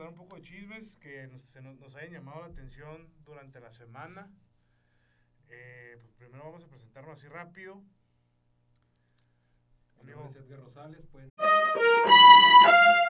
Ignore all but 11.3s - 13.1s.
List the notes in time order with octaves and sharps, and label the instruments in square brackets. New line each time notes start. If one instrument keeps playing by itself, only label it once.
[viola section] D#5
A#4
B5
F5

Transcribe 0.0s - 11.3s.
hablar un poco de chismes que nos, se nos, nos hayan llamado la atención durante la semana. Eh, pues primero vamos a presentarnos así rápido. Mi nombre es Edgar Rosales, pueden